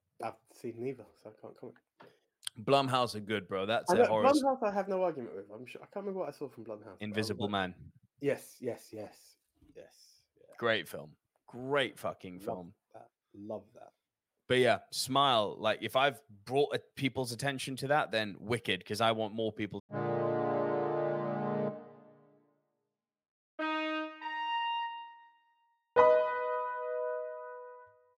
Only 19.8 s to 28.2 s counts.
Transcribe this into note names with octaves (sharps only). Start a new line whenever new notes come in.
A#2 D3 G#3
D#4
A#5
B4 D#5 B5